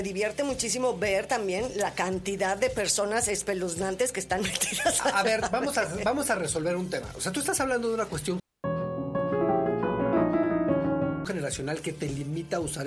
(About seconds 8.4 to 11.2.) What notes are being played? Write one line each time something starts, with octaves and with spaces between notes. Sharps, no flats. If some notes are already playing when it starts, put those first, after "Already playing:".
E1 C#5
E1
C#3
A#1 C#5
A#1 G#4
E4
A#1 G4
A#2 G#4
B1 B4
A#2 C#4
E4
A#1 D#4
A#1 E4
E4
A#1 D#4
D#2 C#4
D#3 C#4
D#3 C#4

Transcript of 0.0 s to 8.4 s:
divierte muchísimo ver también la cantidad de personas espeluznantes que están metidas. A ver, vamos a, vamos a resolver un tema. O sea, tú estás hablando de una cuestión